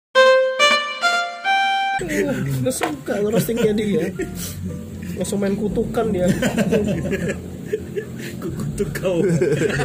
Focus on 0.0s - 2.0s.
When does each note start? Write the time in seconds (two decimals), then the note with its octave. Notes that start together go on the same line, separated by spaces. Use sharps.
0.15 C5
0.59 D5
1.02 F5
1.45 G5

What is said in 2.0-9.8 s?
Gue suka ngerostingnya dia. Langsung main kutukan dia. Kutuk kau.